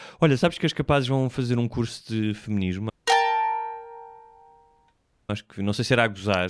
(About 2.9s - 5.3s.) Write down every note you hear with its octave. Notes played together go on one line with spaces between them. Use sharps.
A#4 G5 A5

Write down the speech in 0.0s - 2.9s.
Olha, sabes que as capazes vão fazer um curso de feminismo?